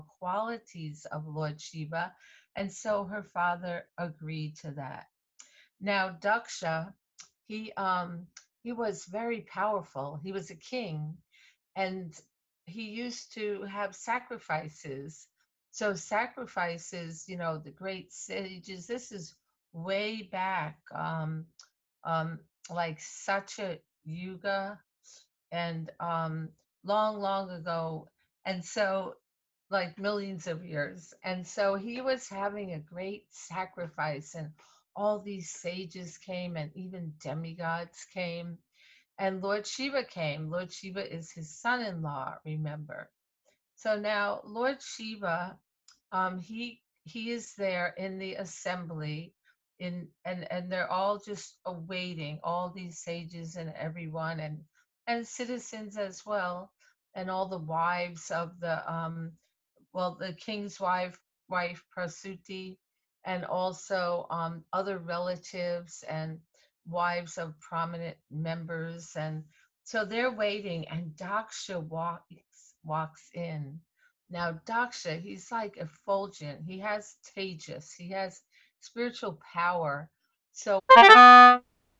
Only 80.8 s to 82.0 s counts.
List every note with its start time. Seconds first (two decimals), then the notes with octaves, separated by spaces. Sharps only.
80.90 C5
80.96 A#3
81.02 G4
81.09 A4
81.15 B3